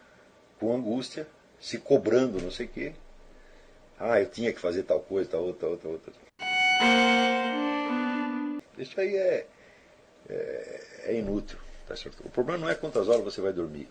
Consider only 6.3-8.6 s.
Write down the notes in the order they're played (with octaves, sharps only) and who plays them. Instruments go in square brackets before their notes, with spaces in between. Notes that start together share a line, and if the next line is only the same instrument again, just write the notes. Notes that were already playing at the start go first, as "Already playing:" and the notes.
[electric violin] F#5
[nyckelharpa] A#3 C5
[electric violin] D4
[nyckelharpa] B3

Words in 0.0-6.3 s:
com angústia, se cobrando não sei o quê. Ah, eu tinha que fazer tal coisa, tal outra, outra, outra.